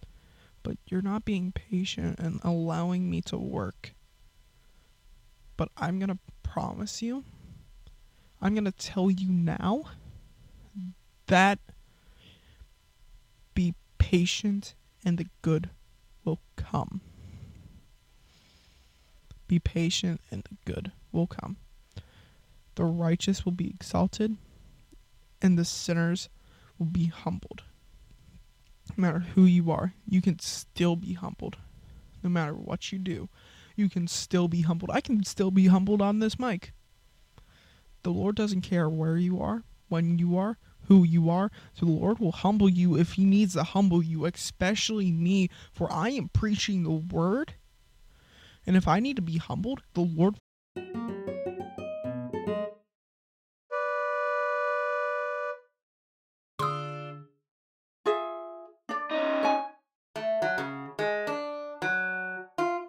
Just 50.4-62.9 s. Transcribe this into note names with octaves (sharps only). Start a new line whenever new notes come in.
F#4
A#3
G3
C#5
F#4
G5
D#5
B2
A4
G#3
B4 D5
D3 D4 F4 G#4 C6 D#6 E6
F4 G#4 E5
D4 D5
C#4 D#4
C#5 G#5
A3
F#3
C#3
G#3
D4
F#3
F4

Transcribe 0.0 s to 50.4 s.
but you're not being patient and allowing me to work. But I'm going to promise you, I'm going to tell you now that be patient, and the good will come. Be patient, and the good will come. The righteous will be exalted, and the sinners will be humbled. No matter who you are, you can still be humbled. No matter what you do, you can still be humbled. I can still be humbled on this mic. The Lord doesn't care where you are, when you are, who you are. So the Lord will humble you if He needs to humble you, especially me, for I am preaching the word. And if I need to be humbled, the Lord